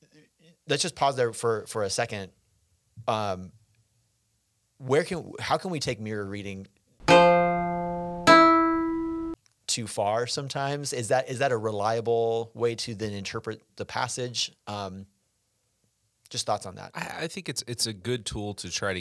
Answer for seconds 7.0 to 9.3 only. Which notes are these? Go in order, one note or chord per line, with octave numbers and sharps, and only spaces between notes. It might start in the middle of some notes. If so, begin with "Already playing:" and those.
F3 C5
E4